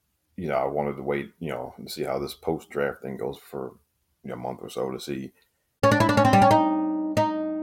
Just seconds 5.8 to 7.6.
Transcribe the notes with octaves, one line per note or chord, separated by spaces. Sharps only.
C#4
D4
E4
D4
C#4
C4
G3
C#4
D#4
D#4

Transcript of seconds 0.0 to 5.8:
you know, I wanted to wait, you know, to see how this post draft thing goes for you know, a month or so to see,